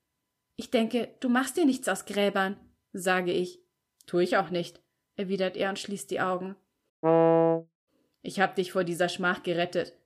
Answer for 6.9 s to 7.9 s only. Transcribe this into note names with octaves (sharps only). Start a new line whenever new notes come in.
E3